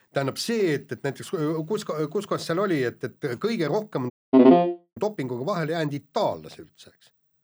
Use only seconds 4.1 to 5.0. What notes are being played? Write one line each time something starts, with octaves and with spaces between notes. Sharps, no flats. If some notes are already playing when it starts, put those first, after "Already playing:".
C3
B2
C3
F3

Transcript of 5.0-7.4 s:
on dopinguga vahele jäänud itaallasi üldse, eks.